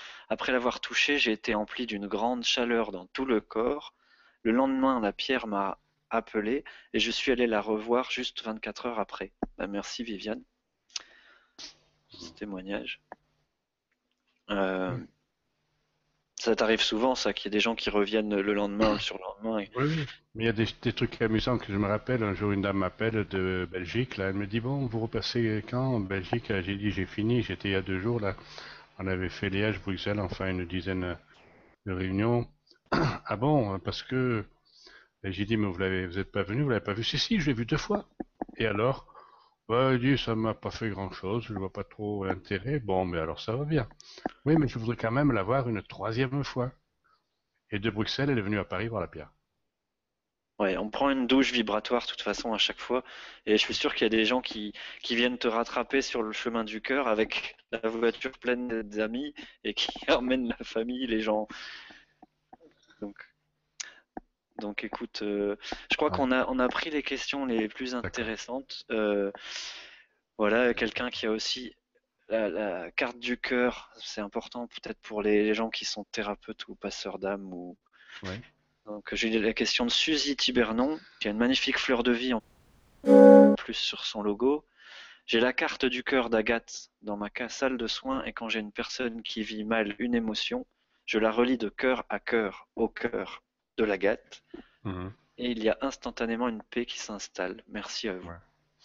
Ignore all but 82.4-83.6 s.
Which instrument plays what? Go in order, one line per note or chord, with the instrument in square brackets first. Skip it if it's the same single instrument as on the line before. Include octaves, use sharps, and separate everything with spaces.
[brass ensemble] G#3 C#4 [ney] B4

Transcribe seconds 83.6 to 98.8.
plus sur son logo. J'ai la carte du cœur d'Agathe dans ma salle de soins et quand j'ai une personne qui vit mal une émotion, je la relie de cœur à cœur au cœur de l'Agathe. Mhm et il y a instantanément une paix qui s'installe. Merci à vous.